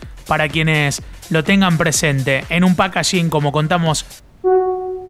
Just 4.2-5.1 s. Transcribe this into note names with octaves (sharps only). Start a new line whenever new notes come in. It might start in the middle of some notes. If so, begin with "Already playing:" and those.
F#4